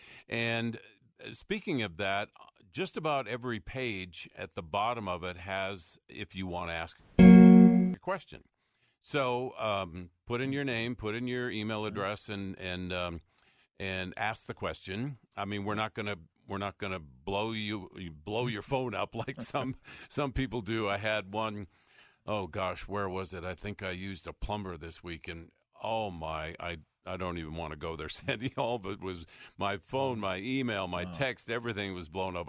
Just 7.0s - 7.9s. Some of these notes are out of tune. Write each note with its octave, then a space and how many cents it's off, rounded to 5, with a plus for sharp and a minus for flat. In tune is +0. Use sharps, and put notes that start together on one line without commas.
F#3 -5 A#3 -5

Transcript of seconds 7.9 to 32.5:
a question. So um, put in your name, put in your email address, and and um, and ask the question. I mean, we're not going to we're not going to blow you blow your phone up like some some people do. I had one oh gosh, where was it? I think I used a plumber this week, and oh my, I I don't even want to go there, Sandy. All it was my phone, my email, my text, everything was blown up.